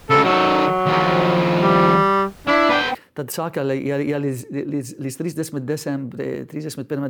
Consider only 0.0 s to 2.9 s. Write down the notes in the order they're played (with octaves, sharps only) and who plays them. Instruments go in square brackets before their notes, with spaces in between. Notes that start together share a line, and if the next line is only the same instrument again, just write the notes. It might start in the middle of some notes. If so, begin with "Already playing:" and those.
[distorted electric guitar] D2 C#3 [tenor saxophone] A4
[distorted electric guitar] D#3 A4 [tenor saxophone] F#3
[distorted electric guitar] D#2 F3
[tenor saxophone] G3
[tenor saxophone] D4 [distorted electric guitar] E4
[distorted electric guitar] B3 G5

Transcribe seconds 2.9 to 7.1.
tad saka, ja, ja līdz, līdz, līdz 30 decembri, 31.